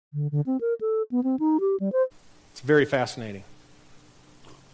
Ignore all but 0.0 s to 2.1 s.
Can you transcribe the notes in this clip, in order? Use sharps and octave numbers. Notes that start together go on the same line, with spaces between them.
D3
D3
C4
A#4
A4
B3
C4
D#4
G4
G3
C5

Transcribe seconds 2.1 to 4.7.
it's very fascinating.